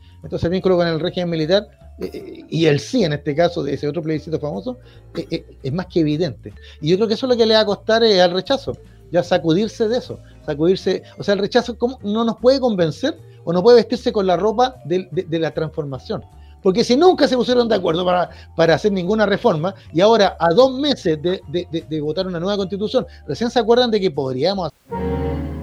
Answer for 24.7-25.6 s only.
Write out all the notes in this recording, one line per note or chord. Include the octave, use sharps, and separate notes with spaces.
D#2 C#3 F#3 C4 A#4
A#4